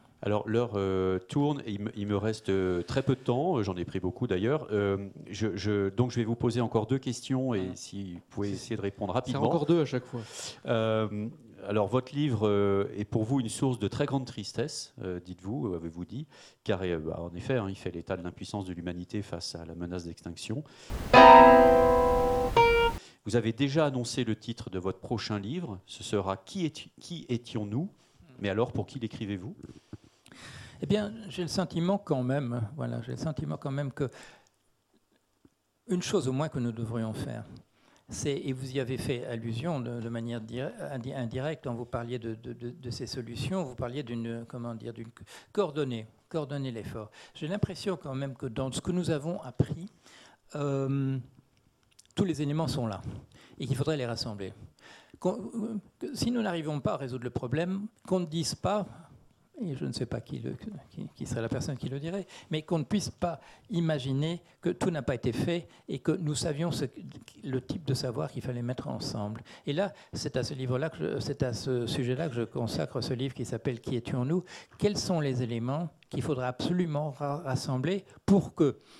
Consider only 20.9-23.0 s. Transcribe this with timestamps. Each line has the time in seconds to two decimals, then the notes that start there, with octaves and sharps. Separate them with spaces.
21.14 B3 C4 E4 A#5
22.57 A#4